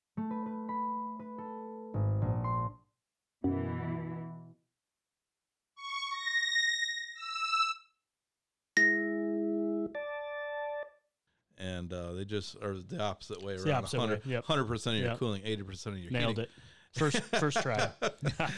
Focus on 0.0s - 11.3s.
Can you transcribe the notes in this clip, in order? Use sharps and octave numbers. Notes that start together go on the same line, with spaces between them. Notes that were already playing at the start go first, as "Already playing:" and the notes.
A3
B4
B4
B5
B4
A4
G#1
A#1
C6
F#2 B2 E3
C#6
A#6
E6
G#3 E4 A#6
D5 A5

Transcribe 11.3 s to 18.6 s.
and uh, they just are the opposite way around. the opposite way, yep. Hundred percent of your Yep. cooling, eighty percent of your Nailed heating. it. First first try.